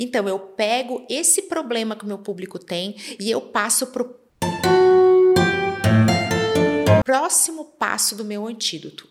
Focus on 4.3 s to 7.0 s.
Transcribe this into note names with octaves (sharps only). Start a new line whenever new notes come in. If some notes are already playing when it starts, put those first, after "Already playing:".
A5
F#4
G4
A2
F5
A4
D4
G#2